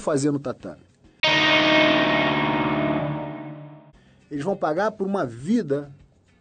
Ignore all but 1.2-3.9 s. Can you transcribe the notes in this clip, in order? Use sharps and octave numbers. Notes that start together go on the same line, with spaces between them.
D2 D#4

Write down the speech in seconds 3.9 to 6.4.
Eles vão pagar por uma vida